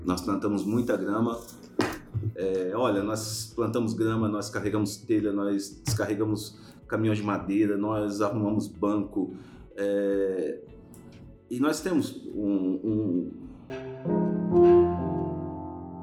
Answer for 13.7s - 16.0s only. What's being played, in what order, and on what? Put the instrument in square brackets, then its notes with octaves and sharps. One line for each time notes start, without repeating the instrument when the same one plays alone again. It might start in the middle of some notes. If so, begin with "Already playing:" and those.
Already playing: [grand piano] C3
F3 G#3 D#4
[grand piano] F2 [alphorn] F4
[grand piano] C3 D#3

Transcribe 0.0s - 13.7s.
Nós plantamos muita grama. É, olha, nós plantamos grama, nós carregamos telha, nós descarregamos caminhões de madeira, nós arrumamos banco. É, e nós temos um, um,